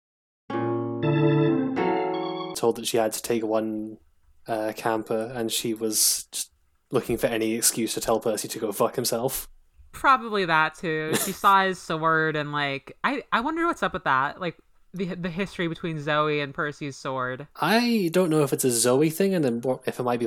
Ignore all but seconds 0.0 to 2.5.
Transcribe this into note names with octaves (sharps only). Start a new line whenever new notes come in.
A#2 C#4
D3 E4 A5
C4
E3 F#3 A4 F5
C#6